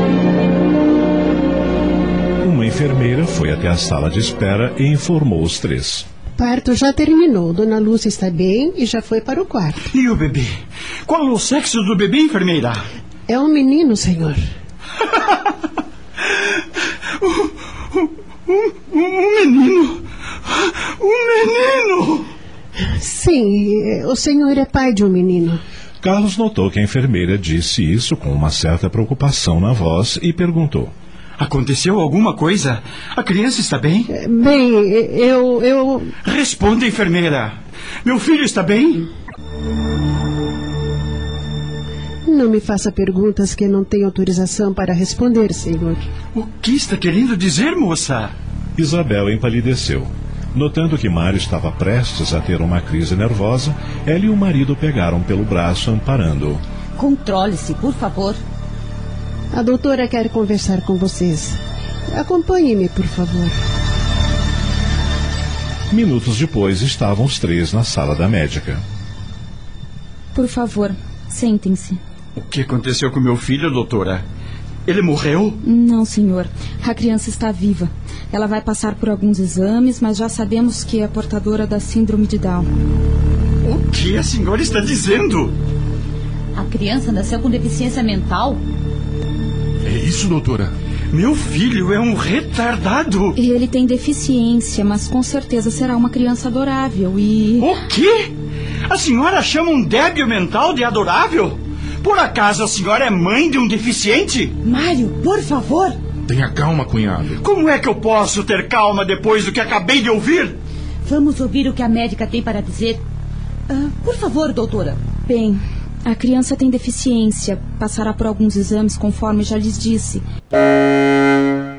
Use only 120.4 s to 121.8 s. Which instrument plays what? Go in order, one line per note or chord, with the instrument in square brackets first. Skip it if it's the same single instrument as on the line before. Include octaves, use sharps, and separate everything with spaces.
[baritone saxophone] C#3 [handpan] D#5